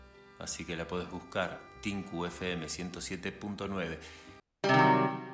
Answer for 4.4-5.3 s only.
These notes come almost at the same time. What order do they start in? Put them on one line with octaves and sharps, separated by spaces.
G3 C3 D#3 F#3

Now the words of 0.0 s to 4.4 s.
así que la puedes buscar, Tinku FM 107.9.